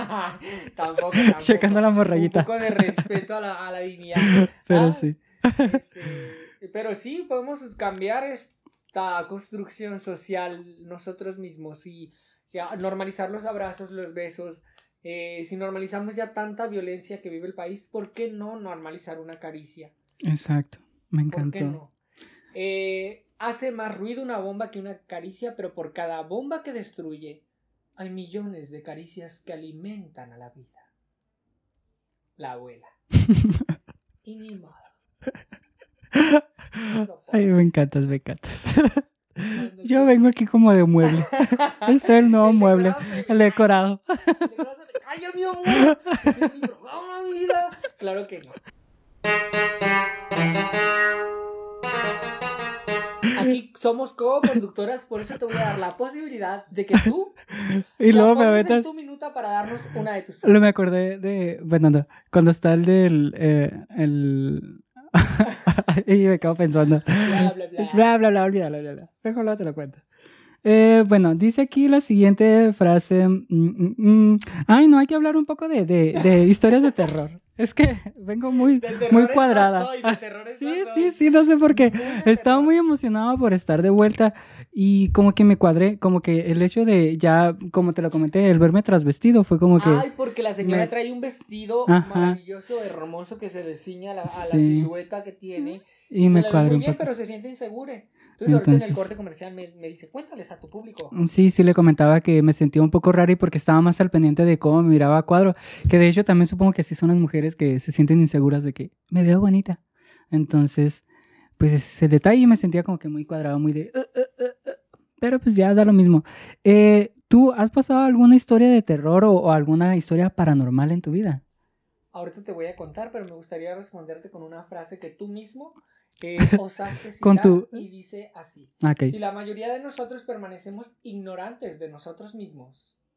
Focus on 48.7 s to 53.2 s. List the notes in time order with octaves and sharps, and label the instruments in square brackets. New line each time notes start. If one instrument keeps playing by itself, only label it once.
[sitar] G#3
G#3
G3
G3
E3
G3
G#3
B3
A#3
G#3
A#3
B3
A#3
G#3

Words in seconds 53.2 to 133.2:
Aquí somos co-conductoras, por eso te voy a dar la posibilidad de que tú Y luego me metas. tu minuta para darnos una de tus Lo me acordé de. Bueno, no, cuando está el del. eh, el. y me quedo pensando. bla, bla, bla. Bla, bla, bla, olvídalo, olvídalo. Mejor luego te lo cuento. Eh, bueno, dice aquí la siguiente frase. mm, mm, mm. Ay, no, hay que hablar un poco de, de, de historias de terror. Es que vengo muy, muy cuadrada. sí, sí, sí, no sé por qué. Estaba muy emocionado por estar de vuelta y como que me cuadré, como que el hecho de ya, como te lo comenté, el verme trasvestido fue como que... Ay, porque la señora me- trae un vestido Ajá. maravilloso, hermoso, que se le ciña a la, a la Sí. silueta que tiene. y me la ve cuadré muy bien, pero se siente insegura. Entonces, ahorita en el corte comercial me, me dice, cuéntales a tu público. Sí, sí le comentaba que me sentía un poco raro y porque estaba más al pendiente de cómo me miraba a cuadro, que de hecho también supongo que así son las mujeres que se sienten inseguras de que me veo bonita. Entonces, pues ese es el detalle y me sentía como que muy cuadrado, muy de... "Uh, uh, uh, uh". Pero pues ya da lo mismo. Eh, ¿Tú has pasado alguna historia de terror o, o alguna historia paranormal en tu vida? Ahorita te voy a contar, pero me gustaría responderte con una frase que tú mismo eh, Con tu- y dice así. Ah, Ok. Si la mayoría de nosotros permanecemos ignorantes de nosotros mismos,